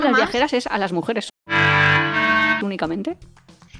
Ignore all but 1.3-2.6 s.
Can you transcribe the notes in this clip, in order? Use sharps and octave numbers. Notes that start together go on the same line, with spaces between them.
G2 D3 G3 E4
A3 D#4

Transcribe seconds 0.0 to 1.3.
las formas- viajeras es a las mujeres